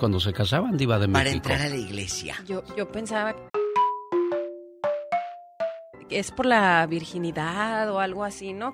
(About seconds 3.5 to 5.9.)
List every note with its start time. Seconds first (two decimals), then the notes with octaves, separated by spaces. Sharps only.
3.54 G#4
3.76 B5
4.12 F4
4.32 D5
4.84 D5
5.12 F5
5.60 E5